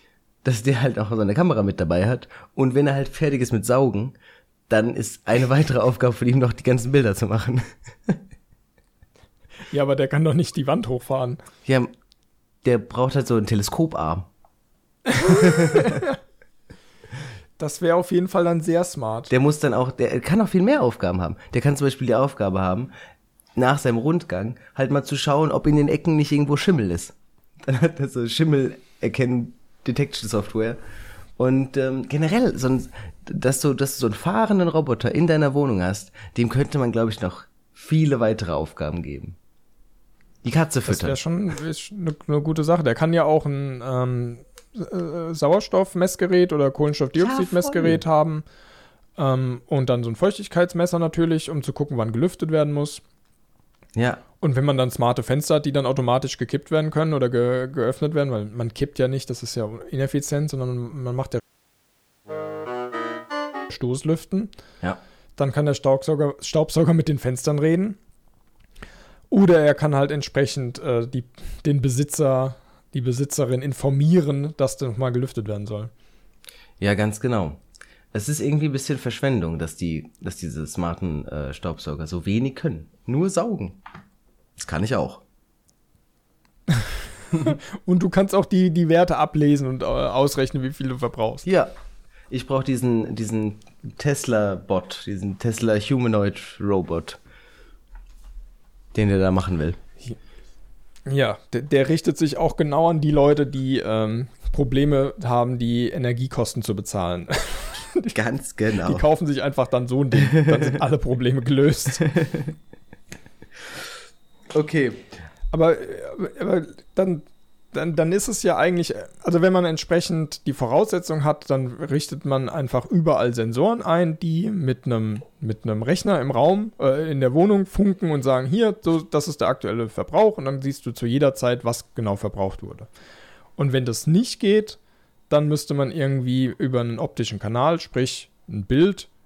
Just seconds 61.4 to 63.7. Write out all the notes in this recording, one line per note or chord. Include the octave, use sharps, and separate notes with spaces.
G#2 D#3
B2
A#2 A#3 D#4 E4 D#5
D4 C5
C#4 D4 F#4 G#4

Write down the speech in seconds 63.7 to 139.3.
Stoßlüften. Ja. Dann kann der Staubsauger, Staubsauger mit den Fenstern reden. Oder er kann halt entsprechend äh, die, den Besitzer, die Besitzerin informieren, dass das nochmal gelüftet werden soll. Ja, ganz genau. Es ist irgendwie ein bisschen Verschwendung, dass die, dass diese smarten äh, Staubsauger so wenig können. Nur saugen. Das kann ich auch. und du kannst auch die, die Werte ablesen und äh, ausrechnen, wie viel du verbrauchst. Ja. Ich brauche diesen, diesen Tesla-Bot, diesen Tesla Humanoid Robot, den der da machen will. Ja, der, der richtet sich auch genau an die Leute, die ähm, Probleme haben, die Energiekosten zu bezahlen. Ganz genau. Die kaufen sich einfach dann so ein Ding, dann sind alle Probleme gelöst. Okay, aber, aber dann, dann, dann ist es ja eigentlich, also wenn man entsprechend die Voraussetzung hat, dann richtet man einfach überall Sensoren ein, die mit einem mit einem Rechner im Raum, äh, in der Wohnung funken und sagen, hier, so, das ist der aktuelle Verbrauch und dann siehst du zu jeder Zeit, was genau verbraucht wurde. Und wenn das nicht geht, dann müsste man irgendwie über einen optischen Kanal, sprich ein Bild,